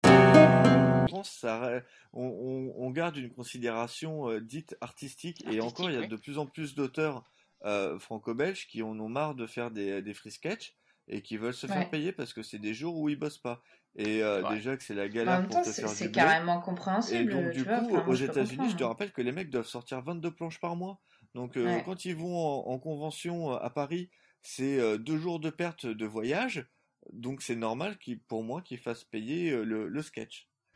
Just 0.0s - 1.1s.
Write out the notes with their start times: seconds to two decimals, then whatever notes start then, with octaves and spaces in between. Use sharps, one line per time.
0.04 E2 C3 D#3 F#3 C4
0.34 D#4
0.65 C4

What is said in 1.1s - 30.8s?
France, ça, on, on, on garde une considération euh, dite artistique, et encore, il y a de plus en plus d'auteurs euh, franco-belges qui en ont marre de faire des, des free sketch et qui veulent se Ouais. faire payer parce que c'est des jours où ils bossent pas. Et euh, Ouais. déjà que c'est la En galère pour temps, te c'est faire carrément Et compréhensible, donc, tu du vois. coup, aux États-Unis, je te rappelle que les mecs doivent sortir 22 planches par mois. Donc, euh, Ouais. quand ils vont en, en convention euh, à Paris, c'est euh, deux jours de perte de voyage. Donc, c'est normal qu'ils, pour moi, qu'ils fassent payer euh, le, le sketch.